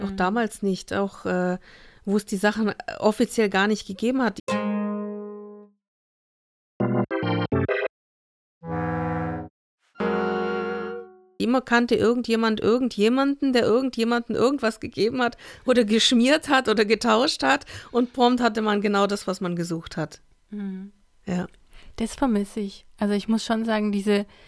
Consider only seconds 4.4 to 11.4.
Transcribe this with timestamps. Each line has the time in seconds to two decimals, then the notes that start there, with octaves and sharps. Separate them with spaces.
4.48 G#3 A#4 C5
6.80 B2 G3 G#3 B3 F4
7.11 E4 G4 C5
7.22 A2 F3 D4 A#4 G5 C6
7.52 F#2 C3 A3 C#4 G4 A4
7.68 G4 G#4 B4 C5 D#5 E5
8.64 E2 G#2 E3
10.00 F2 F#3 G#3 F#4 A#4 F6